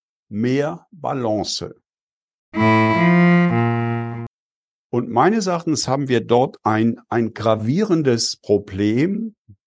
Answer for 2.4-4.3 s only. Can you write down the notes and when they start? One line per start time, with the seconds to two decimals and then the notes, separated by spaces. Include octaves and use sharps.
2.56 A2 E4
2.97 F3
3.54 A#2